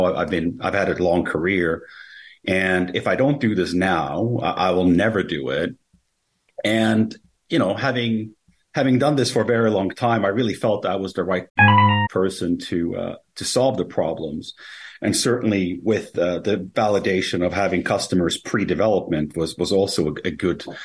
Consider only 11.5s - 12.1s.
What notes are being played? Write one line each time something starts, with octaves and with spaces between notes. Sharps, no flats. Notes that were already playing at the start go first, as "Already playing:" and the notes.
G#2 G#5
B5
B5
A#5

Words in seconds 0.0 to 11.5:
I've been, I've had a long career. And if I don't do this now, I will never do it. And, you know, having having done this for a very long time, I really felt I was the right